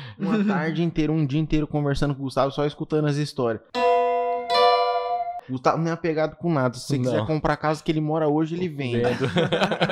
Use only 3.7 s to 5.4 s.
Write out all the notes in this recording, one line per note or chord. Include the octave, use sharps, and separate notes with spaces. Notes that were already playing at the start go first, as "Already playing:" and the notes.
B3 F5
B4 D5